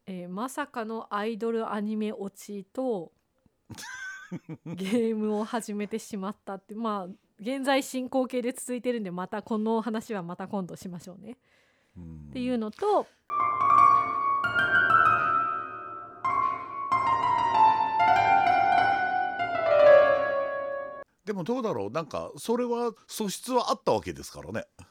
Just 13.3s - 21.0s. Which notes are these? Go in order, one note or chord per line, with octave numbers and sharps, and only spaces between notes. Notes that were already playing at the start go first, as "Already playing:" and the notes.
Already playing: C#6 D6
C6
C#6
D6
C#6
F6
G6
F#6
E6
D#6
C6
C#6
C6
A#5
B5
A#5
A5
F5
F#5
G5
F#5
G5
F#5
F5
E5
D5
D#5
D5
C#5
C#5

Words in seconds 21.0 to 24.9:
でもどうだろう。なんかそれは素質はあったわけですからね。